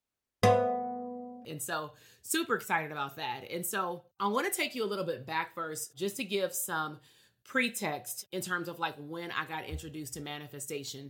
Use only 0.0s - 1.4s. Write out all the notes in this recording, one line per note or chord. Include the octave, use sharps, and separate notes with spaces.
B3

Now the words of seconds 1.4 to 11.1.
And so, super excited about that. And so, I want to take you a little bit back first just to give some pretext in terms of like when I got introduced to manifestation.